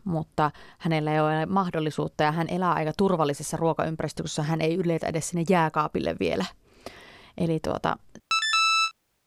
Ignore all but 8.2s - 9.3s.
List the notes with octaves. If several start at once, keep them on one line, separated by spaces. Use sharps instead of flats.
E6
A6
E6